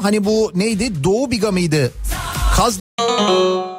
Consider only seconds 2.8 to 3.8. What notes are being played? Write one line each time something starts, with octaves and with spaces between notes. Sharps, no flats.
A#3
B3
G#3
F#3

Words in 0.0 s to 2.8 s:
Hani bu neydi? Doğu Biga mıydı? Kaz